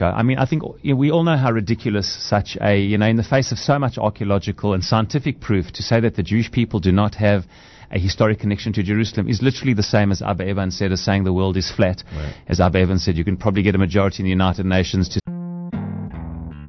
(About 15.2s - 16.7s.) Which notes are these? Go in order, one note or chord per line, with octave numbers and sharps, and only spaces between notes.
F3
G2 D#3 G3 A#3
B1 E2
D2